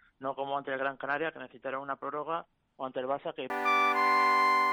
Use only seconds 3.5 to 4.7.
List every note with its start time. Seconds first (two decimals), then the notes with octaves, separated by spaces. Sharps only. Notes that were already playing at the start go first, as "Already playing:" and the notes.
Already playing: B3 D4 G4
3.64 D6
3.94 C6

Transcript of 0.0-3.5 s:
no como ante el Gran Canaria, que necesitaron una prórroga, o ante el Barça, que